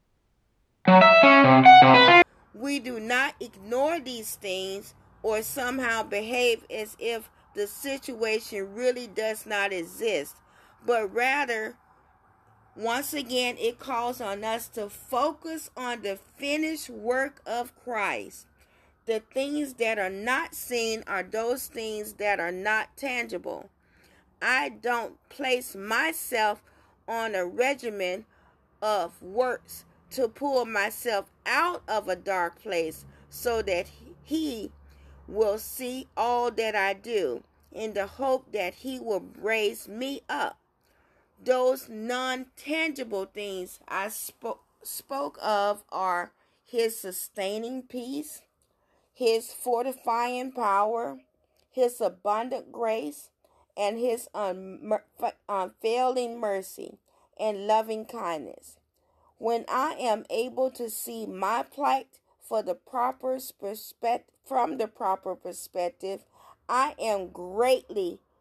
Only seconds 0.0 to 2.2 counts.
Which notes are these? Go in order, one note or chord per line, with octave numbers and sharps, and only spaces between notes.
F#3
E5
C#4
C3
F#5
C3
B4
F4